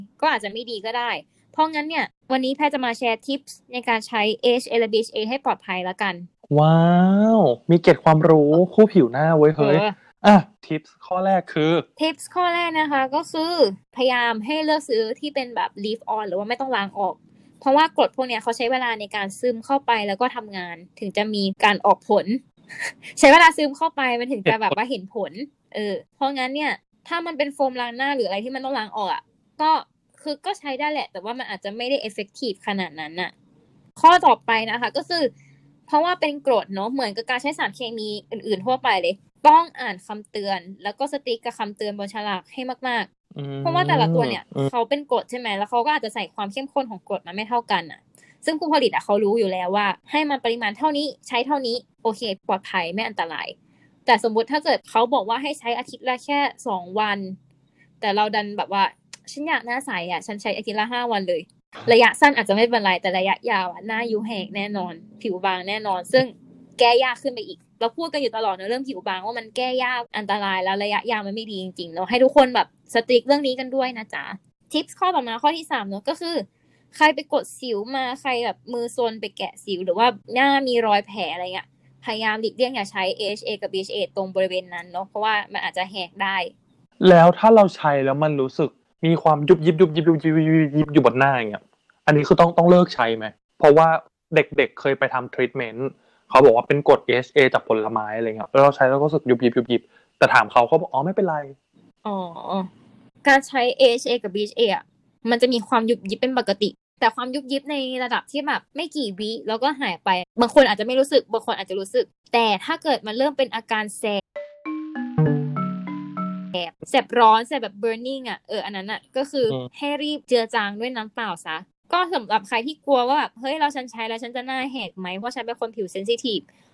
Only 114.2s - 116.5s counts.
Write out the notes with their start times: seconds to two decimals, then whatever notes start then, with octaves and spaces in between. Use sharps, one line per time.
114.36 D5
114.66 D#4
114.95 B3
115.18 D#3
115.26 D3 B3
115.56 F#3
115.87 D4
116.17 F#3